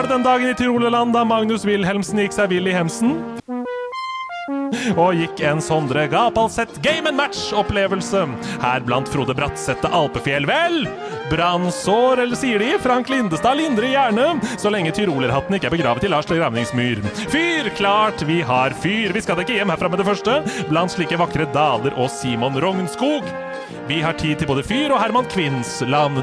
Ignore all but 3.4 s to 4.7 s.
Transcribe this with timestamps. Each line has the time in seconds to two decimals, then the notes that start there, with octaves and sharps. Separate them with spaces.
3.48 B3
3.65 B4
3.92 C6
4.29 F5
4.48 C#4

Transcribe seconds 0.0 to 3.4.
det den dagen i Tyrolerland da Magnus Wilhelmsen gikk seg vill i hemsen